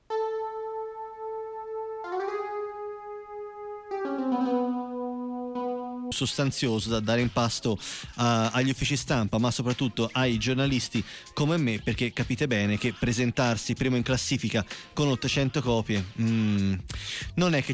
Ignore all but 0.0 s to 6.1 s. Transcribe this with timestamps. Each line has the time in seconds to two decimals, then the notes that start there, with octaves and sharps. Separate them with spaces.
0.10 A4
2.04 F4
2.12 F#4
2.20 G4
2.28 G#4
3.91 G4
4.05 C#4
4.18 C4
4.32 B3
4.41 C4
4.45 B3
5.55 B3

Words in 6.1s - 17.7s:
sostanzioso da dare in pasto a- agli uffici stampa, ma soprattutto ai giornalisti come me, perché capite bene che presentarsi primo in classifica con 800 copie mm, non è che